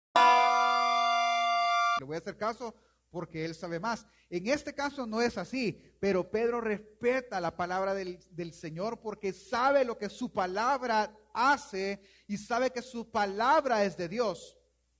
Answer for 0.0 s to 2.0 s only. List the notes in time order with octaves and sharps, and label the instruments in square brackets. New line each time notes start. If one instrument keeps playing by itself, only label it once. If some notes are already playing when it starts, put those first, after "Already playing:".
[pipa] B3 [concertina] F5 D6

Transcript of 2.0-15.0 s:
le voy a hacer caso porque él sabe más. En este caso no es así, pero Pedro respeta la palabra del, del, Señor porque sabe lo que su palabra hace y sabe que su palabra es de Dios.